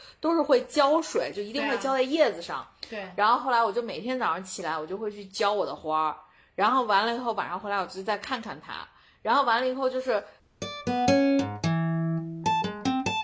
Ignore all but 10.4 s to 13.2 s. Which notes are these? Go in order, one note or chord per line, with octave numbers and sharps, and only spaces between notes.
D5
B3
C#4
G#2
E3
A5
G#3
C4
A5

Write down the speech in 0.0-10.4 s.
都是会浇水，就一定会浇在叶子上。对。然后后来我就每天早上起来，我就会去浇我的花儿，然后完了以后晚上回来，我就再看看它，然后完了以后就是。